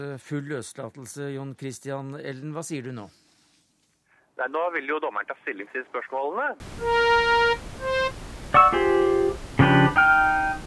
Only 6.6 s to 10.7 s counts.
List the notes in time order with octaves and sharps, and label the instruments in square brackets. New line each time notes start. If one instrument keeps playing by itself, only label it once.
[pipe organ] A#4
C5
[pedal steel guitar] D5 F#5 C#6 E6
F4 G4 G#4 C5
C#3 F3 D4 G4 B4
D#4 G5 F6